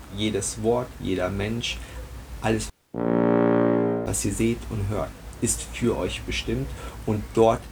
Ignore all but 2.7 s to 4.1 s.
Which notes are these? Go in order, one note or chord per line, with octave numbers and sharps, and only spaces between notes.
A#1